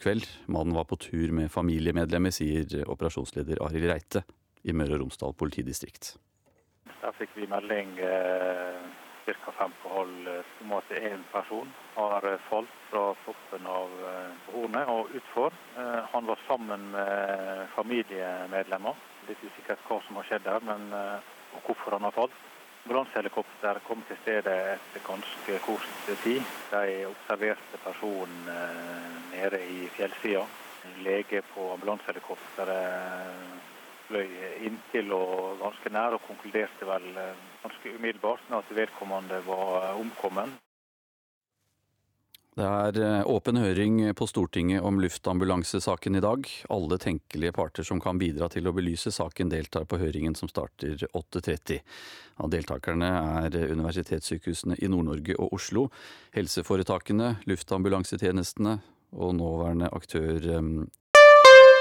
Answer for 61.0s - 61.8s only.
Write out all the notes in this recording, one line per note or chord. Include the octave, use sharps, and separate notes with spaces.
D5
C5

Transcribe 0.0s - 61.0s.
kveld. Mannen var på tur med familiemedlemmer, sier operasjonsleder Arild Reite i Møre og Romsdal politidistrikt. Da fikk vi melding eh, ca. fem på halv om at en person har falt fra toppen av eh, hornet og utfor. Eh, han var sammen med familiemedlemmer. Litt usikkert hva som har skjedd her, men eh, og hvorfor han har falt. Ambulansehelikopter kom til stedet etter ganske kort tid. De observerte personen nede i fjellsida. Lege på ambulansehelikopteret fløy inntil og ganske nær, og konkluderte vel ganske umiddelbart med at vedkommende var omkommen. Det er eh, åpen høring på Stortinget om luftambulansesaken i dag. Alle tenkelige parter som kan bidra til å belyse saken, deltar på høringen som starter 8.30. Av deltakerne er universitetssykehusene i Nord-Norge og Oslo, helseforetakene, luftambulansetjenestene og nåværende aktør eh,